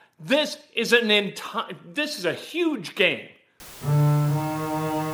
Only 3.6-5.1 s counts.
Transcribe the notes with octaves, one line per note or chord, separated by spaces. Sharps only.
D3
D#3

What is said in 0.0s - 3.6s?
This is an entire this is a huge game